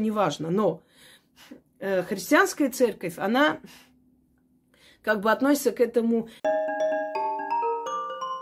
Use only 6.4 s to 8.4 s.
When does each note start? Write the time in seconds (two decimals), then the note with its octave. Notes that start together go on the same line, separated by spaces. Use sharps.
6.44 D4 D#5
6.68 D4
6.80 D#5
6.92 D4
7.15 G4 A5
7.39 D4
7.51 A#5
7.62 A#4
7.86 C5 D6
8.10 C5
8.21 C6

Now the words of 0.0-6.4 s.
неважно. Но э, христианская церковь, она как бы относится к этому,